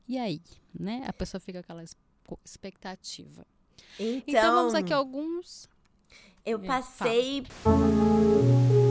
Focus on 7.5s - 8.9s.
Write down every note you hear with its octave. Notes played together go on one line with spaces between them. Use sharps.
E2 C#3 G#3 A3 C#4 A4
G#4
G#4
G#4
B2 F#3 C#4
G#4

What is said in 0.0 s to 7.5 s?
E aí? Né? A pessoa fica com aquela expectativa. Então, então vamos aqui alguns. Eu é, passei Fala.